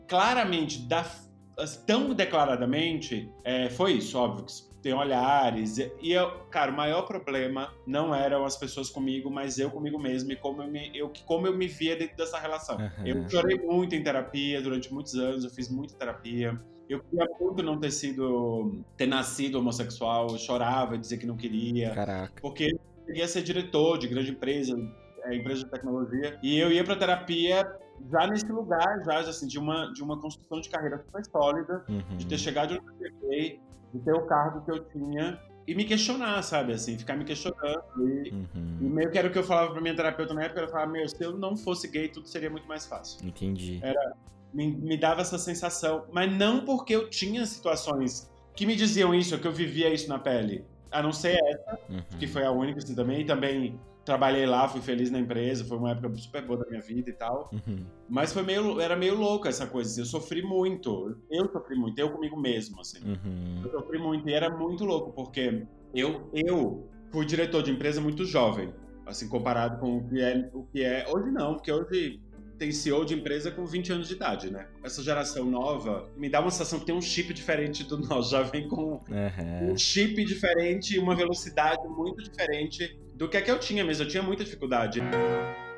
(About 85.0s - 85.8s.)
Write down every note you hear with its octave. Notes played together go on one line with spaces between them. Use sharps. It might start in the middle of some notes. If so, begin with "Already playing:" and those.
Already playing: C2 B2 F#3
A#4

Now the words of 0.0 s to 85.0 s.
claramente, da, tão declaradamente, é, foi isso, óbvio, que tem olhares. E, e eu, cara, o maior problema não eram as pessoas comigo, mas eu comigo mesmo e como eu me, eu, como eu me via dentro dessa relação. Uhum. Eu chorei muito em terapia durante muitos anos, eu fiz muita terapia. Eu queria muito não ter sido, ter nascido homossexual, eu chorava, dizia que não queria. Caraca. Porque eu queria ser diretor de grande empresa, é, empresa de tecnologia, e eu ia pra terapia já nesse lugar, já assim, de uma, de uma construção de carreira super sólida, Uhum. de ter chegado onde eu cheguei, de ter o cargo que eu tinha, e me questionar, sabe, assim, ficar me questionando. E, e Uhum. meio que era o que eu falava pra minha terapeuta na época, ela falava, meu, se eu não fosse gay, tudo seria muito mais fácil Entendi. me, me dava essa sensação. Mas não porque eu tinha situações que me diziam isso, que eu vivia isso na pele. A não ser essa, Uhum. que foi a única assim também. E também trabalhei lá, fui feliz na empresa, foi uma época super boa da minha vida e tal. Uhum. Mas foi meio, era meio louca essa coisa. assim, eu sofri muito. Eu sofri muito, eu comigo mesmo, assim. Uhum. Eu sofri muito e era muito louco, porque eu, eu fui diretor de empresa muito jovem, assim, comparado com o que é, o que é hoje não, porque hoje tem CEO de empresa com 20 anos de idade, né? Essa geração nova me dá uma sensação que tem um chip diferente do nosso, já vem com Uhum. um chip diferente e uma velocidade muito diferente do que a que eu tinha mesmo. Eu tinha muita dificuldade